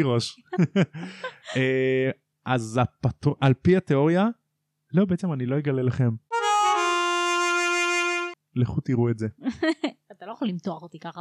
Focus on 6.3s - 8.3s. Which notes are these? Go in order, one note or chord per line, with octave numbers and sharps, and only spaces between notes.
A#4
G#4
F#4
F4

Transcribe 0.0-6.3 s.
ראש. אה, אז הפתו... על פי התיאוריה, לא בעצם אני לא אגלה לכם,